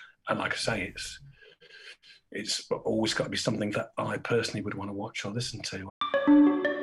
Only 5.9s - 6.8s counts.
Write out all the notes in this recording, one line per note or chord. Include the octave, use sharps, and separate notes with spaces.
D6
C#5
D4
F#4
D5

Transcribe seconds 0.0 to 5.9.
and like I say, it's it's always got to be something that I personally would want to watch or listen to.